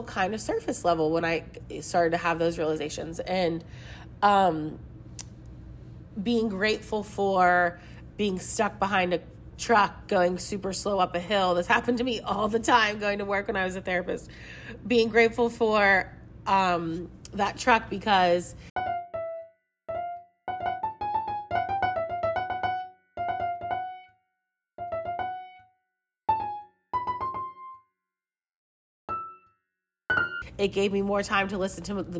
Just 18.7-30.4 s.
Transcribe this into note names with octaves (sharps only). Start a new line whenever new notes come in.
F#5
F5
E5
E5
F5
F#5
F5
F#5
A5
G#5
A5
G#5
F5
F#5
G5
F#5
E5
F5
E5
F#5
F#5
F#5
F5
F#5
F5
F5
F#5
F5
E5
F5
F#5
A5
G#5
B5
B5
C6
C6
E6
F#6
F6